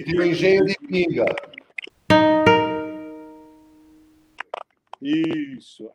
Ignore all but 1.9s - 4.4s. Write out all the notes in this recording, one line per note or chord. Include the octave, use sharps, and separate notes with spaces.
D#4
A#4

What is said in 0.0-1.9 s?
E tem o engenho de pinga.